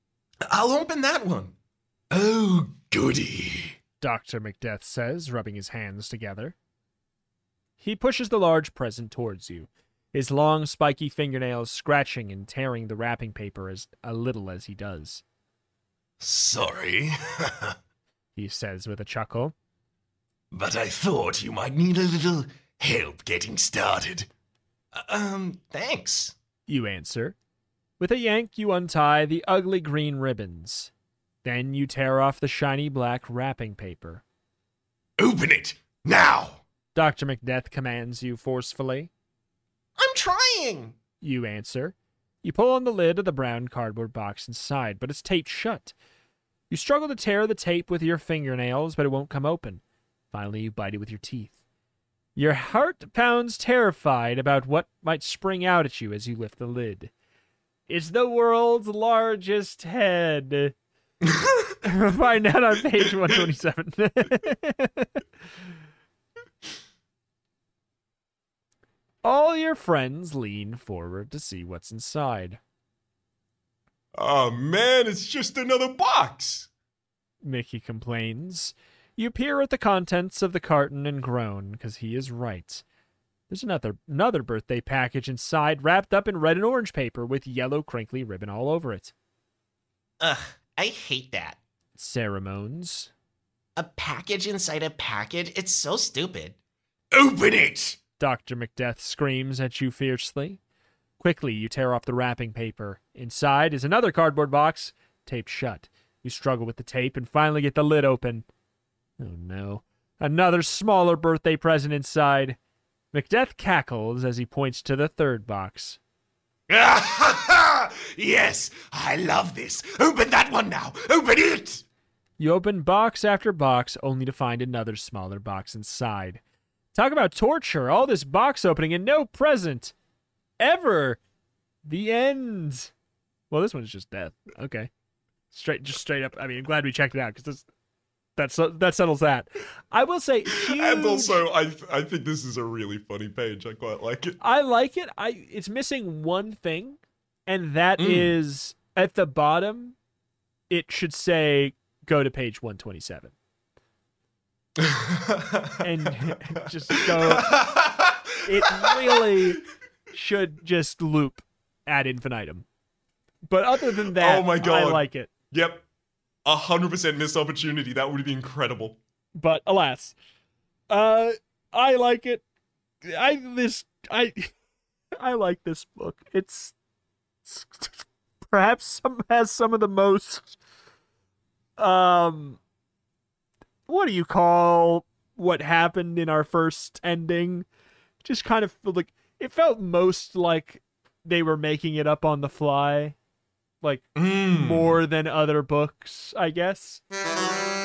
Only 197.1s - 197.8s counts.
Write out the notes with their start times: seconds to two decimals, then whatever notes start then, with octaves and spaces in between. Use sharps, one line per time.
197.12 G3
197.24 E3
197.36 F#3
197.48 G3